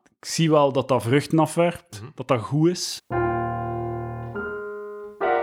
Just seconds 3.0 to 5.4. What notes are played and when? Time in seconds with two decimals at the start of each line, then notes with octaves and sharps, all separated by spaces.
3.11 D#1 F4 G5
4.34 G#3 F6
5.20 F4 G4 A#4 D5 E5 F#5